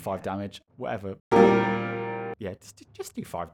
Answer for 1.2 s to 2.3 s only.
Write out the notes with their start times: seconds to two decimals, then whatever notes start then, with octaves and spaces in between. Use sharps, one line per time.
1.31 A#2 G3 G4 A#4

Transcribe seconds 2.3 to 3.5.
Yeah, just do- just do five